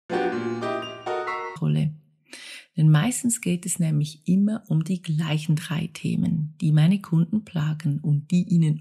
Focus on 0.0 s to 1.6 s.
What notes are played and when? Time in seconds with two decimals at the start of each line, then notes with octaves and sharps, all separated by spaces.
0.10 F3 F#3 B3 D4 F#4 G4
0.32 A#2
0.61 E4 G4 D#5 D6
0.82 F7
1.06 F#4 A4 A#4 D#5 F#5
1.27 A#5 C#6 E6 B6 C7